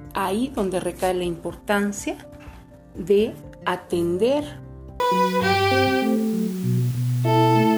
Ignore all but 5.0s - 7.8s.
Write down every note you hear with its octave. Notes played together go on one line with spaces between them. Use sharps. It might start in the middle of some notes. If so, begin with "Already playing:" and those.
Already playing: B4
F#3
G2 G4
C4
A3
F#3
B2
B2
E4 A4
A3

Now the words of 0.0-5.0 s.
ahí donde recae la importancia de atender